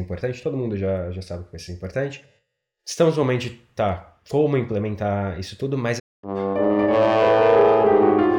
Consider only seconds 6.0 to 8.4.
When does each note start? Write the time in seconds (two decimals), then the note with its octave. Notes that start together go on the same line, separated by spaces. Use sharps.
6.24 G2
6.56 G#2 D5
6.79 D5
6.88 A2 C#5
7.22 B4
7.38 A#4
7.54 G#4
7.79 G#4
7.86 G#2 G4
8.03 F#4
8.19 F4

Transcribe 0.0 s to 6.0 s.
é importante, todo mundo já, já sabe que pesquisa é importante. Estamos no momento de, tá, como implementar isso tudo, mas